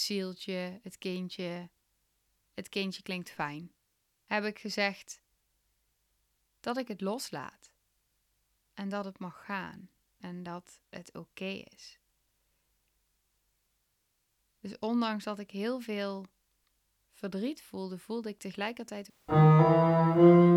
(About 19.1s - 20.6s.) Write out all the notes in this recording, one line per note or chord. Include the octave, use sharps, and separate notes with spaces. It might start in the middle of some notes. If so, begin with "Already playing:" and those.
D#3
E3
F3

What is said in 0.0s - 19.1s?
zieltje, het kindje. Het kindje klinkt fijn heb ik gezegd dat ik het loslaat en dat het mag gaan en dat het oké is. Dus ondanks dat ik heel veel verdriet voelde, voelde ik tegelijkertijd